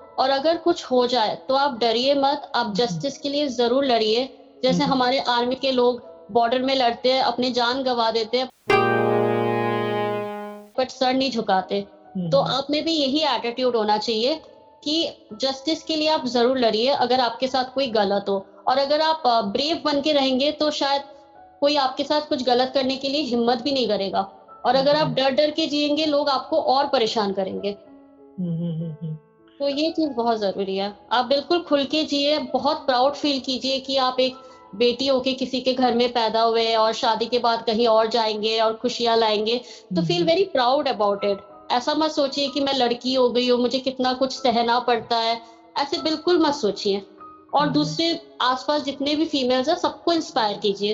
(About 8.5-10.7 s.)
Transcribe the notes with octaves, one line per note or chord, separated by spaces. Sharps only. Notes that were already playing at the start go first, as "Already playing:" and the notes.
A#2 G#3 G4 G#4 G5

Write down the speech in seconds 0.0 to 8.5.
और अगर कुछ हो जाए तो आप डरिए मत। आप जस्टिस के लिए ज़रूर लड़िए। जैसे हम्म। हमारे आर्मी के लोग बॉर्डर में लड़ते हैं अपनी जान गंवा देते हैं